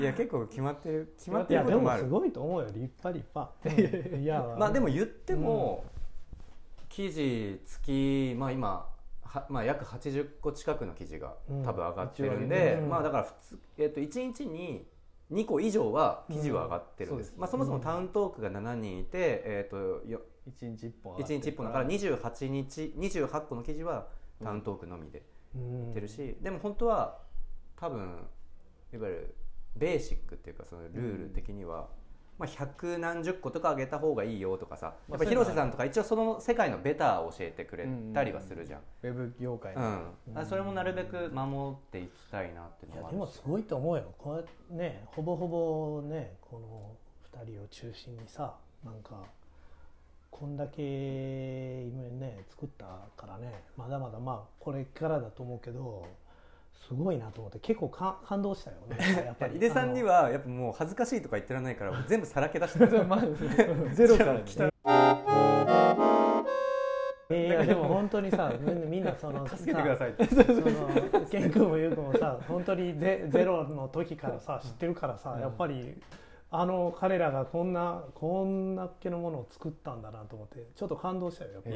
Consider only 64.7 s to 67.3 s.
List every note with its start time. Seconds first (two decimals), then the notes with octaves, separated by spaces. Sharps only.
64.87 C3 D4 G#4 F5 G5 A#5
65.27 A2 D3 G#4 G#5
65.67 E3 F#3 A#3 F#4 D#5 F5
65.97 A3 A#3 C#4 D#4 F4 G#4
66.46 C5 C#5